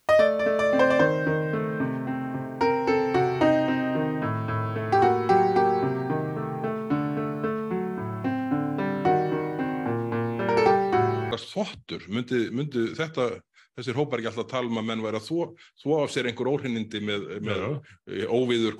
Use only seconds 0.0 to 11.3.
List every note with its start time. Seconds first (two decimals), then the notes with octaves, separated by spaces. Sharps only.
0.09 D#5
0.19 A3 D5
0.39 D5
0.46 A3
0.59 D5
0.73 C4
0.79 C5
0.90 D5
0.99 D#3 C5
1.26 D#3
1.53 A3
1.80 C3
2.07 C4
2.34 C3
2.61 C4 A#4
2.87 C4 A4
3.14 C3 F#4
3.41 C4 D#4
3.68 C4
3.95 D#3
4.22 A2
4.48 A2
4.75 A3
4.92 G4
5.02 A#3 F#4
5.29 F#3 G4
5.56 A#3 G4
5.82 C3
6.10 D#3
6.36 A3
6.64 A3
6.90 D3
7.17 A3
7.44 A3
7.70 F#3
7.97 A2
8.24 C4
8.51 D3
8.78 G3
9.05 D#3 F#4
9.32 D#3
9.59 C4
9.86 A#2
10.12 A#2
10.39 G3
10.48 A#4
10.57 A4
10.66 G3 G4
10.92 A2 F#4